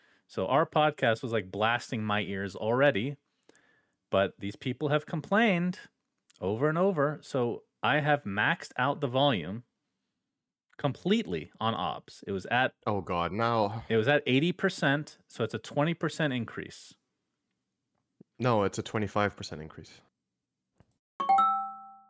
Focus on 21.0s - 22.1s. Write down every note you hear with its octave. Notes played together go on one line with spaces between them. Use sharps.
C#6
G5
E6